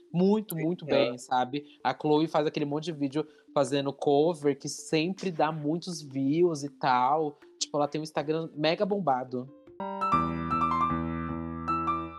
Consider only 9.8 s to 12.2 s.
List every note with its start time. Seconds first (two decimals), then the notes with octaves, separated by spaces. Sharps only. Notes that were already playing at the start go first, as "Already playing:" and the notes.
Already playing: G3 A#5
10.01 E6
10.12 E2 D6
10.51 E2 E6
10.61 D6
10.71 C6
10.81 D6
10.90 E2
11.29 E2
11.68 E3 E6
11.87 D6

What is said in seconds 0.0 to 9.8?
Muito, muito é. bem, sabe? A Chloe faz aquele monte de vídeo fazendo cover que sempre dá muitos views e tal. Tipo, ela tem um Instagram mega bombado.